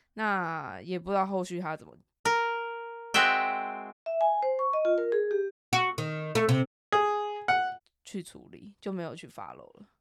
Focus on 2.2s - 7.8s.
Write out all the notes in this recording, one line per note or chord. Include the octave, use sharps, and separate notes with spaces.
A#4
G#3 C4 F#4 E5 G5
E5
G#5
C5
C#6
D#5
F4
A#4
G#4
G4
F#4
D#3
A3
C3
G#4
F#5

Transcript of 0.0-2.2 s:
那也不知道后续他怎么